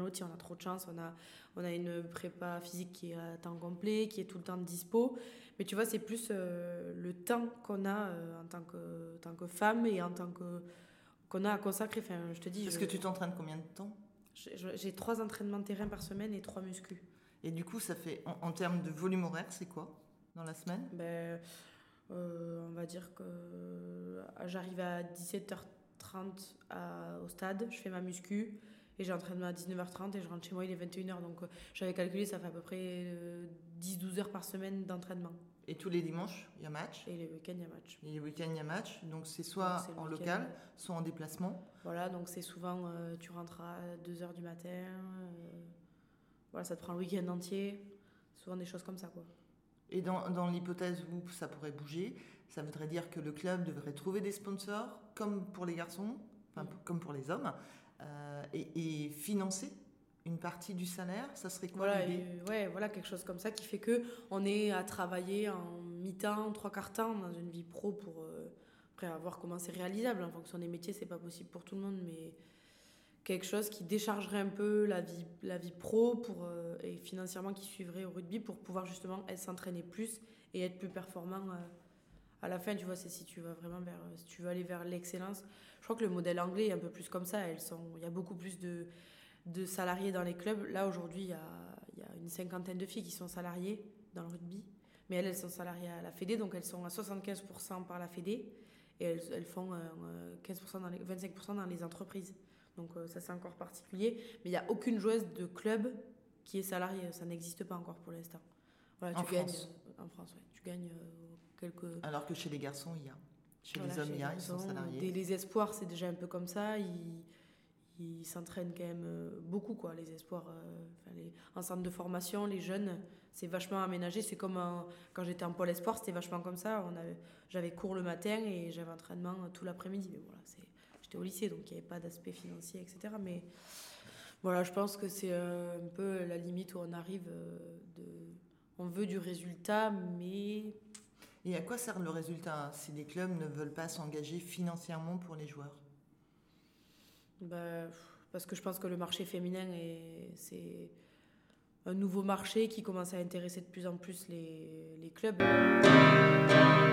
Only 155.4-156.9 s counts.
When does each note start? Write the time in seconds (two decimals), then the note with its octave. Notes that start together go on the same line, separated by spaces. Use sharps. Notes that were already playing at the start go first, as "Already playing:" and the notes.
Already playing: A#2 G3 C#4
155.83 C3 D#3 G3
156.49 C3 D#3 G3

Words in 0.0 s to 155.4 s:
lotis on a trop de chance on a on a une prépa physique qui est à temps complet qui est tout le temps dispo mais tu vois c'est plus euh, le temps qu'on a euh, en tant que tant que femme et en tant que qu'on a à consacrer enfin je te dis. Est-ce que tu t'entraînes combien de temps? J'ai trois entraînements de terrain par semaine et trois muscles. Et du coup, ça fait, en, termes de volume horaire, c'est quoi dans la semaine? Ben, euh, On va dire que euh, j'arrive à 17h30 au stade, je fais ma muscu et j'entraîne à 19h30 et je rentre chez moi, il est 21h. Donc euh, j'avais calculé, ça fait à peu près 10-12 heures par semaine d'entraînement. Et tous les dimanches, il y a match? Et les week-ends, il y a match. Et les week-ends, il y a match. Donc c'est soit en local, soit en déplacement. Voilà, donc c'est souvent, tu rentres à 2h du matin. Voilà, ça te prend le week-end entier. Souvent des choses comme ça, quoi. Et dans, dans l'hypothèse où ça pourrait bouger, ça voudrait dire que le club devrait trouver des sponsors, comme pour les garçons, enfin, mm. comme pour les hommes, euh, et, et, financer une partie du salaire. Ça serait quoi voilà, ouais, voilà, quelque chose comme ça qui fait que on est à travailler en mi-temps, trois quarts temps dans une vie pro pour euh, après voir comment c'est réalisable. En fonction des métiers, c'est pas possible pour tout le monde, mais quelque chose qui déchargerait un peu la vie, la vie pro pour, euh, et financièrement qui suivrait au rugby pour pouvoir justement s'entraîner plus et être plus performant euh, à la fin. Tu vois, c'est si tu vas vraiment vers, si tu veux aller vers l'excellence. Je crois que le modèle anglais est un peu plus comme ça. Il y a beaucoup plus de, salariés dans les clubs. Là, aujourd'hui, il y a, une cinquantaine de filles qui sont salariées dans le rugby. Mais elles, elles sont salariées à la Fédé, donc elles sont à 75% par la Fédé et elles, font 15% euh, dans les, 25% dans les entreprises. Donc euh, ça c'est encore particulier. Mais il n'y a aucune joueuse de club qui est salariée. Ça n'existe pas encore pour l'instant. Voilà, en tu France. gagnes euh, en France, ouais. Tu gagnes euh, quelques. Alors que chez les garçons, il y a. Chez les hommes, il y a, ils sont salariés. les espoirs, c'est déjà un peu comme ça. Ils, ils s'entraînent quand même beaucoup, quoi. Les espoirs, les, en centre de formation, les jeunes, c'est vachement aménagé. C'est comme quand j'étais en pôle espoir, c'était vachement comme ça. On j'avais cours le matin et j'avais entraînement tout l'après-midi. Mais voilà, c'est j'étais au lycée, donc il n'y avait pas d'aspect financier, etc. Mais voilà, je pense que c'est euh, un peu la limite où on arrive. Euh, de... On veut du résultat, mais. Et à quoi sert le résultat si les clubs ne veulent pas s'engager financièrement pour les joueurs? Bah, parce que je pense que le marché féminin, c'est un nouveau marché qui commence à intéresser de plus en plus les, les clubs.